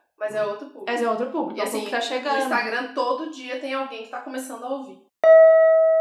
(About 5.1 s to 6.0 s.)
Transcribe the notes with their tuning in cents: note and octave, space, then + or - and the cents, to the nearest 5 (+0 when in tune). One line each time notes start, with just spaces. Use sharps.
E5 -35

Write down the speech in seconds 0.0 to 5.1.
Mas é outro público. mas é outro público. E é assim, público que tá No chegando. Instagram, todo dia tem alguém que tá começando a ouvir.